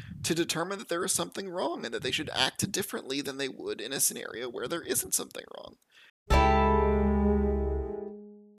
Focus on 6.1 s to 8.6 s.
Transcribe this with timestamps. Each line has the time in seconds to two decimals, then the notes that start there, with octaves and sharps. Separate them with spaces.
6.30 C#2 G#3 E4 G4 A4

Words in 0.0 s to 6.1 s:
to determine that there is something wrong and that they should act differently than they would in a scenario where there isn't something wrong.